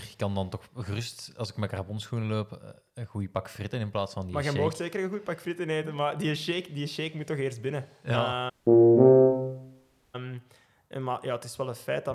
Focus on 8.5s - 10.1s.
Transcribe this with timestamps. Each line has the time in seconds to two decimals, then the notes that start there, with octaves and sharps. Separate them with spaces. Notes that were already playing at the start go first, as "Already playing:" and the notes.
8.67 A#2
8.97 C3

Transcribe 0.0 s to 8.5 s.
Ik kan dan toch gerust, als ik met carbonschoenen loop, eh, een goede pak fritten in plaats van die Maar je mag zeker een goed pak frieten eten, maar die shake, die shake moet toch eerst binnen. Ja.